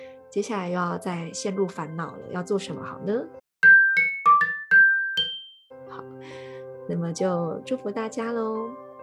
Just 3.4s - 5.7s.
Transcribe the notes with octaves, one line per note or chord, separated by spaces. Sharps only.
G6
C#7
D6
A6
G6
G7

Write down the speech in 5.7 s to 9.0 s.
好，那么就祝福大家喽。